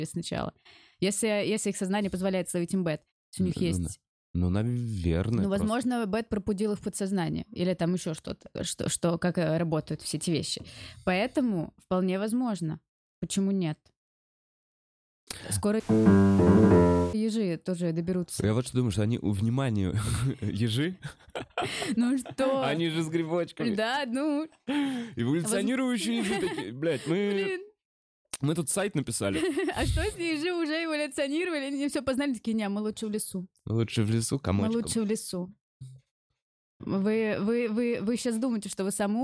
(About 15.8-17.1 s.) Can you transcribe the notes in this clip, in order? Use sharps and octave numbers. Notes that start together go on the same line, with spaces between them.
A2
G2
F2
G2
A2
G2
F2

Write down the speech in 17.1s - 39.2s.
ежи тоже доберутся. Я вот что думаю, что они, у внимания, ежи, Ну что? они же с грибочками. Да, ну, Эволюционирующие ежи такие. Блядь, мы, блин. мы тут сайт написали. А что если ежи уже эволюционировали, они все познали, такие, не, мы лучше в лесу. Лучше в лесу Мы комочком. лучше в лесу. Вы, вы, вы, вы сейчас думаете, что вы самые